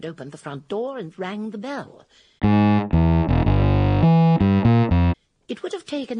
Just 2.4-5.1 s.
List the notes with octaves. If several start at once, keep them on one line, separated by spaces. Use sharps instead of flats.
G#2
E2
E1
G1
E3
G2
A#2
F2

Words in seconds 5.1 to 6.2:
It would have taken